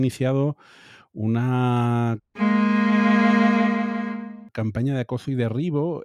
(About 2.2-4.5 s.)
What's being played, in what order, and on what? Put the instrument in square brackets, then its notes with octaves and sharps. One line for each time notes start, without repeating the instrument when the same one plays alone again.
[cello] G#3 A#3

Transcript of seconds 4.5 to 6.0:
campaña de acoso y derribo,